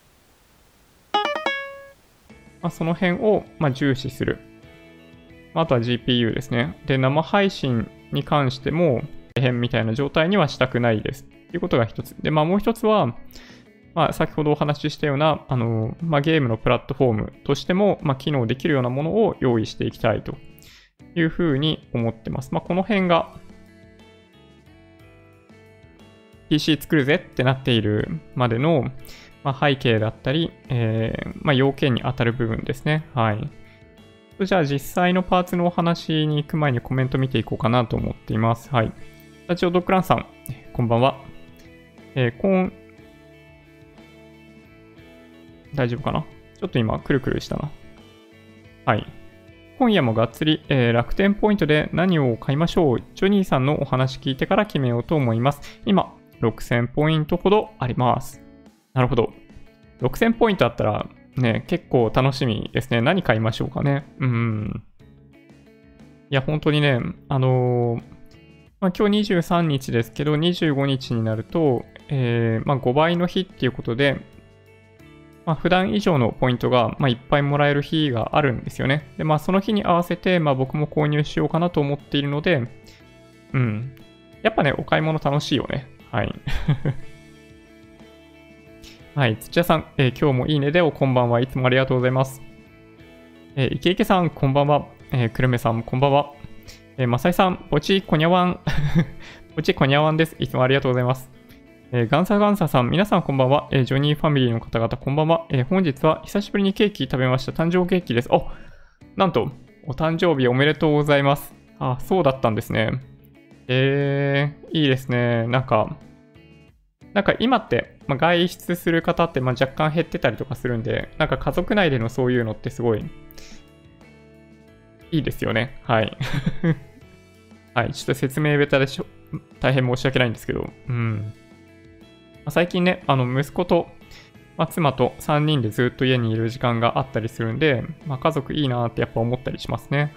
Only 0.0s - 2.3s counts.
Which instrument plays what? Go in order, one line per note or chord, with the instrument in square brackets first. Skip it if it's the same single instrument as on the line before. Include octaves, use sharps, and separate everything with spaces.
[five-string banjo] G#4
D5
D#5
C#5